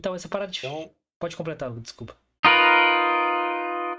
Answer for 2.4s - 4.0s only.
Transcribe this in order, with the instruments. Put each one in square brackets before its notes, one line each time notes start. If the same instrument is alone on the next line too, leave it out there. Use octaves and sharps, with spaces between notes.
[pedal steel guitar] D#4 F4 A#4 B4